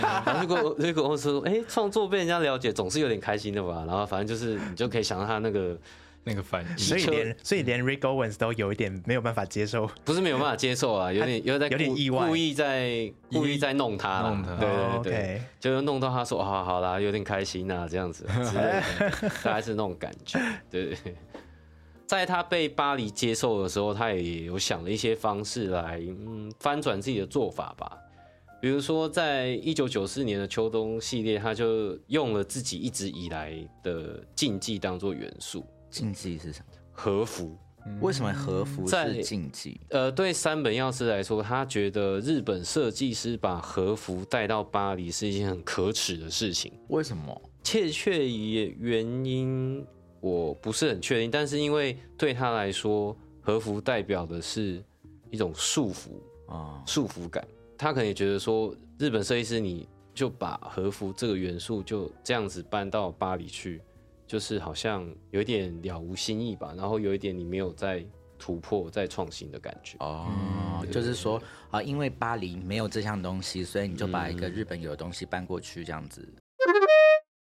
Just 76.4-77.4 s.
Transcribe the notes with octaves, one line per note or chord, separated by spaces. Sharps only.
C5
F4
G#4
G4
D#5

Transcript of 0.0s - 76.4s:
然后如果 Rico 说：“哎，创作被人家了解，总是有点开心的吧？”然后反正就是你就可以想到他那个。那个反应，所以连所以连 Rick Owens 都有一点没有办法接受，不是没有办法接受啊，有点有点有点意外，故意在故意在弄他，弄他，对对对，就是弄到他说啊，好啦，有点开心啊，这样子。之类的， 大概是那种感觉。对，在他被巴黎接受的时候，他也有想了一些方式来嗯翻转自己的做法吧，比如说在一九九四年的秋冬系列，他就用了自己一直以来的禁忌当做元素。禁忌是什么？和服？为什么和服是禁忌？呃，对三本药师来说，他觉得日本设计师把和服带到巴黎是一件很可耻的事情。为什么？确切原因我不是很确定，但是因为对他来说，和服代表的是一种束缚啊，束缚感。他可能也觉得说，日本设计师你就把和服这个元素就这样子搬到巴黎去。就是好像有一点了无新意吧，然后有一点你没有在突破、在创新的感觉哦。就是说啊，因为巴黎没有这项东西，所以你就把一个日本有的东西搬过去，这样子。